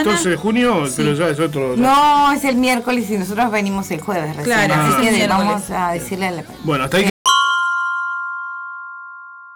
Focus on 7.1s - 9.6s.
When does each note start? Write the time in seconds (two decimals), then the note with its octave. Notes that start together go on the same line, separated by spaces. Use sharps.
7.26 C6 C#6 F6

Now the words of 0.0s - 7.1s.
14 de junio, Sí. pero ya es otro. No, es el miércoles y nosotros venimos el jueves recién. Claro, así que el miércoles. vamos a decirle a la... Bueno, hasta ahí Sí.